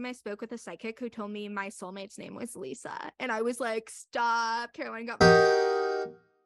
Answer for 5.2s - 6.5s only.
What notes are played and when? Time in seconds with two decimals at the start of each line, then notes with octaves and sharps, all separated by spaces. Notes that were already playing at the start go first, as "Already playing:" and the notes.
5.21 D#4 F#4 G4 A#4 G5